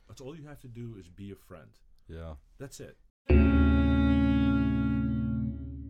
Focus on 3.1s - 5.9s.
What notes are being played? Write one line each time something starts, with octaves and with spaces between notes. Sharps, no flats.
D2 A2 C3 C#4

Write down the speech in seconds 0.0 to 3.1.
That's all you have to do is be a friend. Yeah. That's it.